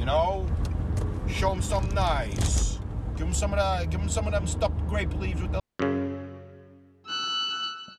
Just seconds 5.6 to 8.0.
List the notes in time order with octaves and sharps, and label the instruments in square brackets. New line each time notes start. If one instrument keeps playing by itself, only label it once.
[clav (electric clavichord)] F#2 C#3
[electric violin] E6 F#6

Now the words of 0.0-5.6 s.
You know, show them something nice. Give them some of the, give them some of them stuffed grape leaves with a